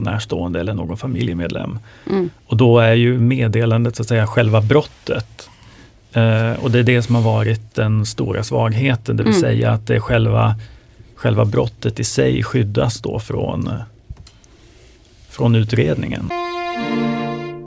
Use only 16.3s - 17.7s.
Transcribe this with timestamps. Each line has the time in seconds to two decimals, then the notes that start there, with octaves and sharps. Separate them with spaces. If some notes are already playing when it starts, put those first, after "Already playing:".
Already playing: F4
16.75 D3 A#3